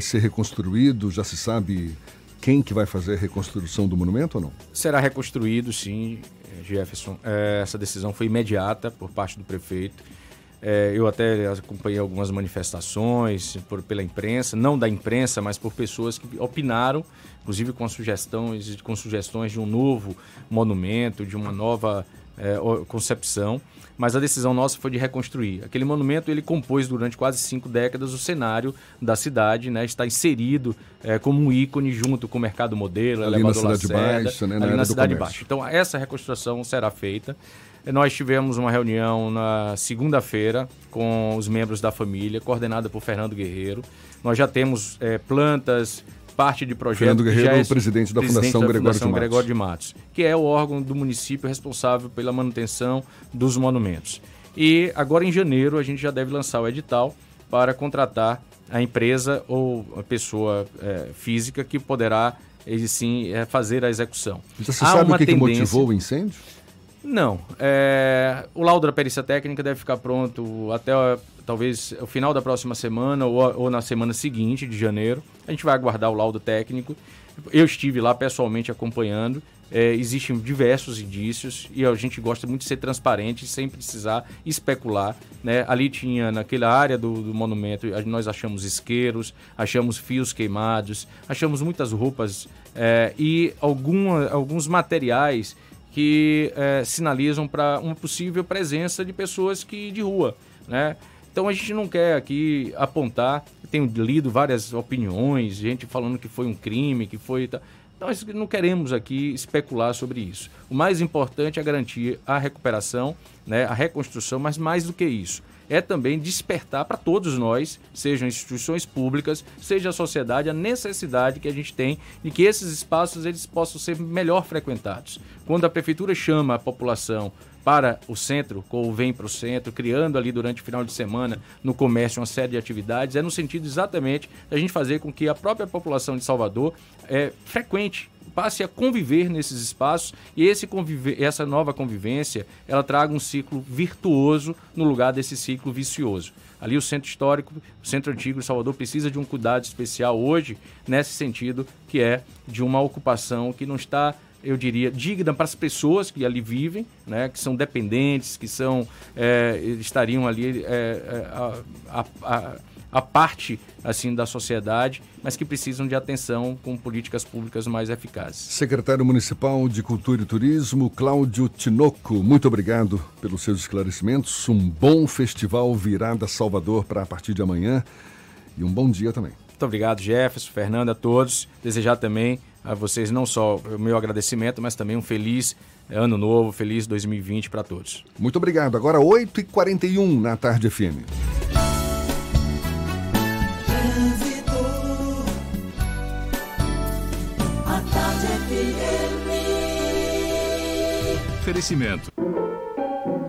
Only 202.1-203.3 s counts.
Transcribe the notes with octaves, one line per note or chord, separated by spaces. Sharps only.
F3 F#3 E4
A4 A#4 C5
C#4 G5
E3 F#3 C4 C#4